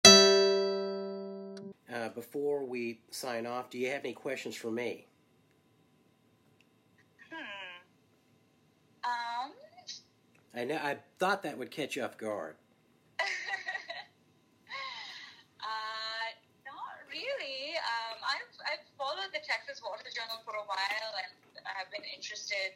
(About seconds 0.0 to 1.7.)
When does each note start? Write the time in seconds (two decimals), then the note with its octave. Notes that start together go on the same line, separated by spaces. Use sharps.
0.05 G3 E5